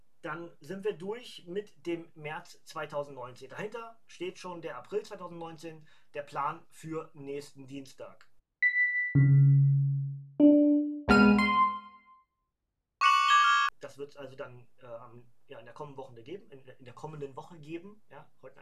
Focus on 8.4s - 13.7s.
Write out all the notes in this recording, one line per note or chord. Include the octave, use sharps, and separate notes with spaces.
B6
C#3
D4
C2 G#3 B3 F6 D#7
C6
C#6 D6 F#6 C#7 E7 F#7
D6 G#6 E7 G7
D6 F6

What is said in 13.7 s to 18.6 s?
Das wird es also dann äh, ja, in der kommenden Woche geben, in, in, der kommenden Woche geben, ja, heute in